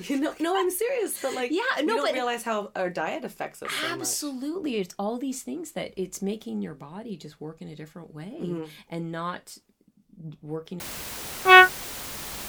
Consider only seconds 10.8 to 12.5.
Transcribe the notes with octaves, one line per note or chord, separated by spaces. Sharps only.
F#4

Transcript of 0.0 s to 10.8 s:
You know, no, I'm serious. But like, Yeah, we no, don't but- realize how our diet affects us. So. Absolutely. It's all these things that it's making your body just work in a different way Mm-hmm. and not working